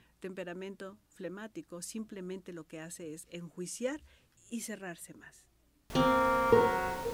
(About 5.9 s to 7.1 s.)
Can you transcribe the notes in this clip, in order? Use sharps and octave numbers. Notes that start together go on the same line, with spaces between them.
A#3 C4
F#3 A#4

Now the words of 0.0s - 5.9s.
temperamento flemático, simplemente lo que hace es enjuiciar y cerrarse más.